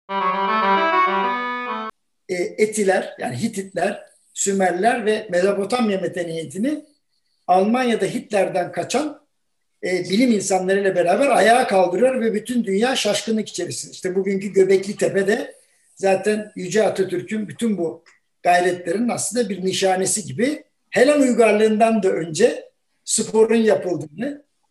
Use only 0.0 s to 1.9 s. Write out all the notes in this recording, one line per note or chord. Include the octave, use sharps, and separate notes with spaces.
G3
F#3
G3
A3
G3
E4
F#4
G3
B3
A3